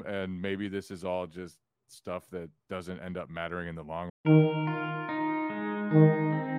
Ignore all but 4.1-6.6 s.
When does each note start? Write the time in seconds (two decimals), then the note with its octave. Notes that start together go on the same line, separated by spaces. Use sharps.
4.26 D#3 A#4
4.67 F4
5.09 D#4
5.50 G#3
5.91 D#3 D#4
6.32 C4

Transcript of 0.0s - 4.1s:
And maybe this is all just stuff that doesn't end up mattering in the long